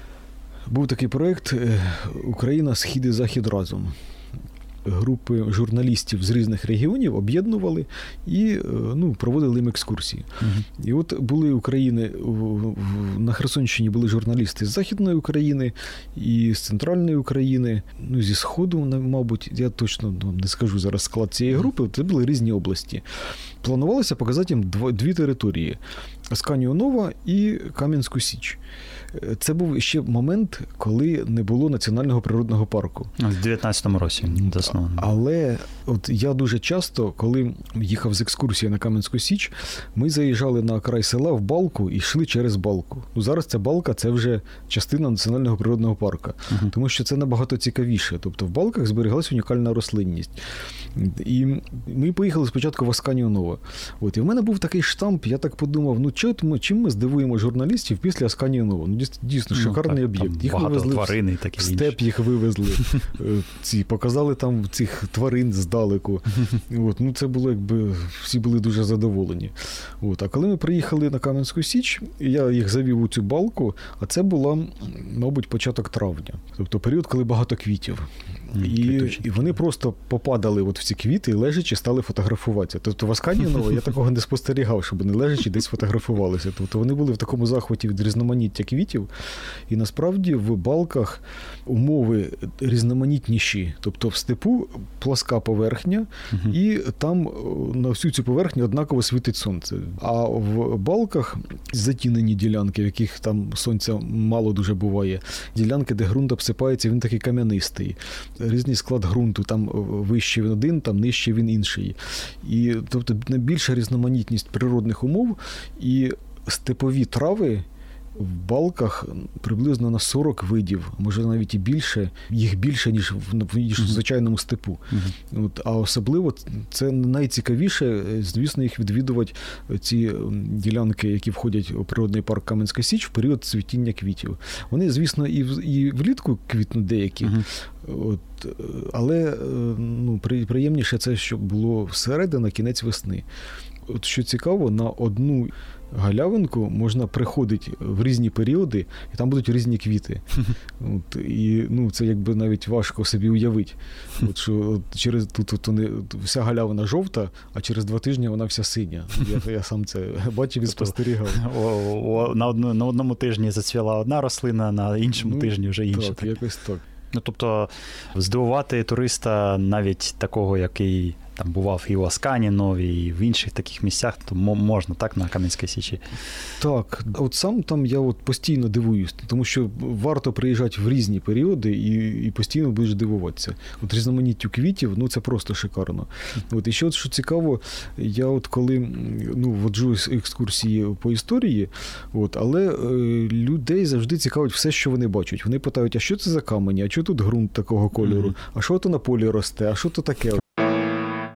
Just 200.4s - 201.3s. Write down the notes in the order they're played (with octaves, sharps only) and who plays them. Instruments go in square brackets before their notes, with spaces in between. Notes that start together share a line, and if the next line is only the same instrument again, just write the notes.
[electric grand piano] A2 E3 A#3 E4 C#5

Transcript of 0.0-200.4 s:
Був такий проєкт е, Україна Схід і Захід разом групи журналістів з різних регіонів об'єднували і е, ну, проводили їм екскурсії. Uh-huh. І от були України на Херсонщині були журналісти з Західної України і з центральної України, ну зі Сходу, мабуть, я точно ну, не скажу зараз склад цієї групи. Це були різні області. Планувалося показати їм дві території: Асканію Нова і Кам'янську Січ. Це був ще момент, коли не було національного природного парку. У 19-му році засновано. Але от я дуже часто, коли їхав з екскурсії на Кам'янську Січ, ми заїжджали на край села в балку і йшли через балку. Ну зараз ця балка це вже частина національного природного парку, uh тому що це набагато цікавіше. Тобто в балках зберігалася унікальна рослинність. І ми поїхали спочатку в Асканію Нова. От і в мене був такий штамп, я так подумав: ну чим ми здивуємо журналістів після Асканію Нова? Ну дійсно ну, шикарний так, об'єкт. Їх вивезли тварини, такі в степ, їх вивезли. Е, ці показали там цих тварин здалеку. От, ну Це було якби всі були дуже задоволені. От, А коли ми приїхали на Кам'янську Січ, я їх завів у цю балку, а це була, мабуть, початок травня, тобто період, коли багато квітів. І і вони просто попадали от в ці квіти і лежачи стали фотографуватися. Тобто в Асканіново я такого не спостерігав, щоб вони лежачи десь фотографувалися. Тобто вони були в такому захваті від різноманіття квітів. І насправді в балках умови різноманітніші. Тобто в степу пласка поверхня, угу. і там на всю цю поверхню однаково світить сонце. А в балках затінені ділянки, в яких там сонця мало дуже буває. Ділянки, де ґрунт обсипається, він такий кам'янистий різний склад ґрунту, там вищий він один, там нижчий він інший. І тобто найбільша різноманітність природних умов і степові трави. В балках приблизно на 40 видів, може навіть і більше, їх більше, ніж в ніж в звичайному степу. Uh-huh. От, А особливо це найцікавіше, е, звісно, їх відвідувати ці ділянки, які входять у природний парк Кам'янська Січ в період цвітіння квітів. Вони, звісно, і в, і влітку квітнуть деякі, uh-huh. От, але ну, приємніше це, щоб було всередина кінець весни. От Що цікаво, на одну галявинку можна приходити в різні періоди, і там будуть різні квіти. От, І ну, це якби навіть важко собі уявити. От, що от через тут, тут, тут вся галявина жовта, а через два тижні вона вся синя. Я я сам це бачив і тобто спостерігав. На одну, на одному тижні зацвіла одна рослина, на іншому ну, тижні вже інша. Так, так. якось так. Ну, тобто, здивувати туриста навіть такого, який там бував і в Аскані нові, і в інших таких місцях, то можна так на Кам'янській Січі. Так, от сам там я от постійно дивуюсь, тому що варто приїжджати в різні періоди і і постійно будеш дивуватися. От різноманіттю квітів, ну це просто шикарно. От І ще от що цікаво, я от коли ну, воджу екскурсії по історії, от, але е, людей завжди цікавить все, що вони бачать. Вони питають, а що це за камені, а що тут ґрунт такого кольору, mm-hmm. а що то на полі росте, а що то таке?